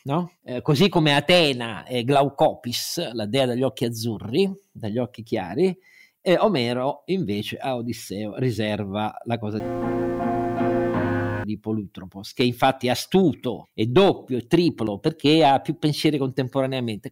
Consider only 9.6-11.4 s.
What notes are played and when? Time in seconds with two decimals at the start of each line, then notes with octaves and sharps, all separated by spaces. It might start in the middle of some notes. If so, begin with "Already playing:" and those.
Already playing: A#2 F3 C4 F4
9.82 A#2 F3 C4 F4
10.19 A#2 F3 C4 F4
10.57 A#2 F3 C4 F4
10.94 G#2 F3 C4 D#4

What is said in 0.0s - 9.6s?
no? eh, così come Atena è Glaucopis, la dea dagli occhi azzurri, dagli occhi chiari, e Omero invece a Odisseo riserva la cosa